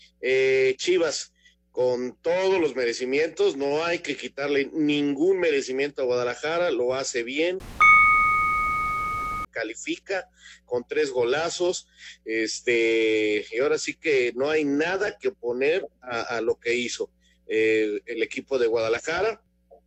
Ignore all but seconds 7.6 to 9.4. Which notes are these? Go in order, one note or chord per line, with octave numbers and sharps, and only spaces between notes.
D#6 C#7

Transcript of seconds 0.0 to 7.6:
eh, Chivas, con todos los merecimientos, no hay que quitarle ningún merecimiento a Guadalajara, lo hace bien,